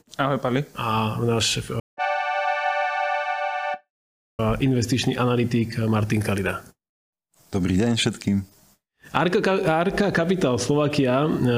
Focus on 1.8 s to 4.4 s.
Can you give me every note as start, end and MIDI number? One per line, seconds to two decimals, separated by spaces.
1.99 3.73 74
1.99 3.73 78
1.99 3.73 79
1.99 3.73 81